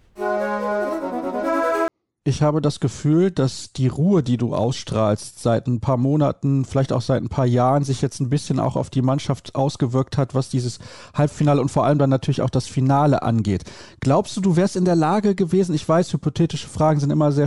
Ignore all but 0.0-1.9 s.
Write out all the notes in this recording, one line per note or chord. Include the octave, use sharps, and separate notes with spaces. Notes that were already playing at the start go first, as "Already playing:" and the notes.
G#3 F#4
C#5
B4
G#4
F#4
C#4
E4
F#3 C#4
E3 B3
F#3 C#4
G#3 B3
C#4 E4
C#4
B4
G#4